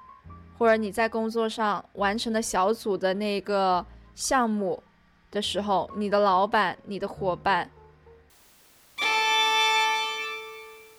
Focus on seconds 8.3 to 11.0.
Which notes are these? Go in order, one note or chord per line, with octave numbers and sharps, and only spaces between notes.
A4 D6